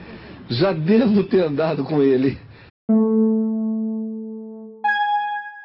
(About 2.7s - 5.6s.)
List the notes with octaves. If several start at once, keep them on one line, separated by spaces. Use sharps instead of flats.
A3
G#5 G#6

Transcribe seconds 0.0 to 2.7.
Já devo ter andado com ele.